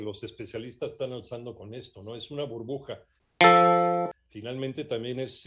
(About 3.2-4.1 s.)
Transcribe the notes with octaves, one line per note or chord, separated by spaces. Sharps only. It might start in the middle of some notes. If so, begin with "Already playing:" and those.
F3 A4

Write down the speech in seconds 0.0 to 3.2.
los especialistas están alzando con esto, ¿no? Es una burbuja.